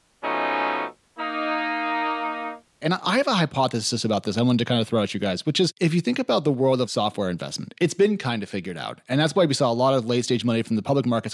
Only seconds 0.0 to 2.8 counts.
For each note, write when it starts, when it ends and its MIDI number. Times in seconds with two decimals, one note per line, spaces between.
0.23 0.84 47
0.23 0.84 53
0.23 0.84 56
0.23 0.84 57
0.23 0.84 61
0.23 0.84 63
1.18 2.53 58
1.18 2.53 63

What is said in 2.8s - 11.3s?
And I have a hypothesis about this I wanted to kind of throw at you guys, which is if you think about the world of software investment, it's been kind of figured out. And that's why we saw a lot of late stage money from the public markets